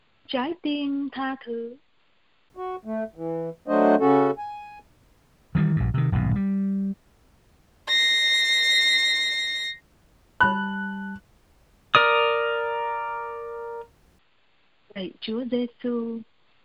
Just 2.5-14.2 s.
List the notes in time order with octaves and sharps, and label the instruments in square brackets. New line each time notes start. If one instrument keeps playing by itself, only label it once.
[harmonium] F#4
A3
E3
F#3 A3 D4 F#4 C5 D#5
C#3 C#4 F#4 A4
G#5
[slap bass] D#3 E3 F#3 G3
A#1 G2
C3 D#3
D#1 B1 G#2 B2
G3
[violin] A#6 C7
[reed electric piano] G3 A5 [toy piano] B5 [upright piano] F#6
[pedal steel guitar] A#4 D5 D#6